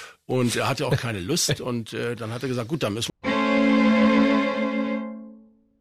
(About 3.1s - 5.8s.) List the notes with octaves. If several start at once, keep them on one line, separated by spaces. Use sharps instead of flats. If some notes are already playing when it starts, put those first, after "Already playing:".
A3 C#4 C5